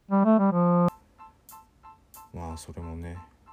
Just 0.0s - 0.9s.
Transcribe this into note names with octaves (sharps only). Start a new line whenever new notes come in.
G3
A3
G3
F3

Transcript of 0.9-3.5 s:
まあそれもね